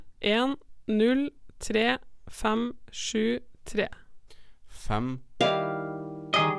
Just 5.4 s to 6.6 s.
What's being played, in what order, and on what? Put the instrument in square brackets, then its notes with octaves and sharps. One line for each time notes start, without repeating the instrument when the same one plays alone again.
[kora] D#3 G3 E4 [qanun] F5
[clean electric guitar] D#3 G#4 D#5 [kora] G3